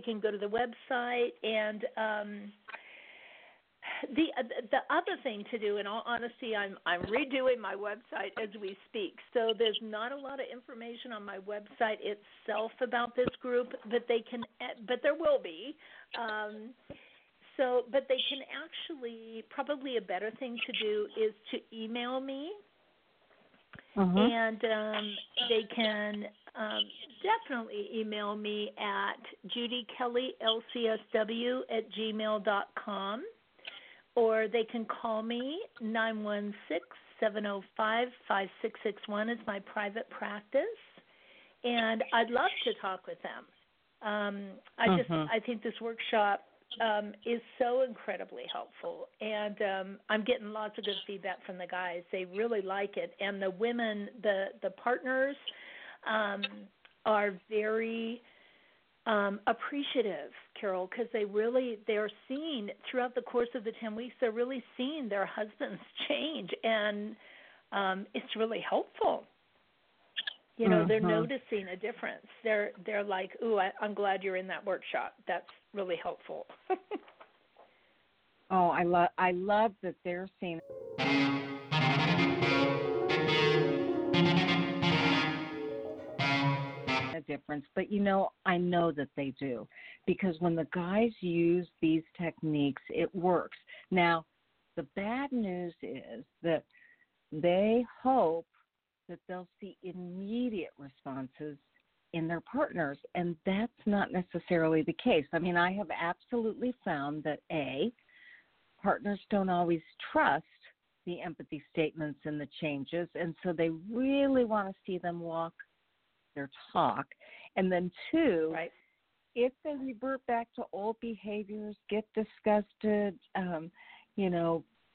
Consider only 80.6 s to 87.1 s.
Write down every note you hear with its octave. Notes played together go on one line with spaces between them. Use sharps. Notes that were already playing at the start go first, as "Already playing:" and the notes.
Already playing: C#5
C5
A#4
A#4
C3
C#3 C5
D#3 D#5
C3
C#3
D#3
F3 D#5
C#3 F4
F#4
C#3 A#4
C5
C#5
A#4
A4
F#4
F4
F#4
D#3 A#4
A#4
D#3 A4
F#4
F4
C#4
D#4
F#4
F4
D#4
C#4
F3
F3
F#3
F3 C#4
F3
D#3
C#3
D#3
C4
D#4
A4
C#5
D#5
C#5
D#5
C#3 D#5
C#5
C#5
C5
C5
A#4
C3 C4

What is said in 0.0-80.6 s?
can go to the website and um, the the other thing to do in all honesty i'm i'm redoing my website as we speak. So there's not a lot of information on my website itself about this group but they can but there will be. Um so but they can actually probably a better thing to do is to email me. Uh-huh. and um they can um definitely email me at judy kelly lcsw at gmail dot com or they can call me nine one six seven zero oh five five six six one is my private practice, and I'd love to talk with them. Um, I just uh-huh. I think this workshop um, is so incredibly helpful, and um, I'm getting lots of good feedback from the guys. They really like it, and the women, the the partners, um, are very um, appreciative, Carol, because they really they're seeing throughout the course of the ten weeks they're really seeing their husbands change, and um, it's really helpful. You know, they're uh-huh. noticing a difference. They're they're like, "Ooh, I, I'm glad you're in that workshop. That's really helpful." Oh, I love I love that they're seeing